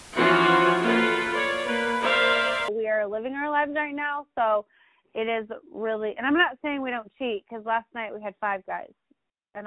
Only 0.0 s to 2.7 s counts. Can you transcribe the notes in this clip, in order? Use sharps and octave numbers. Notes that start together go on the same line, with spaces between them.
E3 F3 C#4 F4 F#4
A#3 F4 A4 B4
C#5 D5
A#3 B4
A#4 C5 D5 E5 F5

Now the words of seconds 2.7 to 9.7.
we are living our lives right now. So it is really, and I'm not saying we don't cheat because last night we had five guys and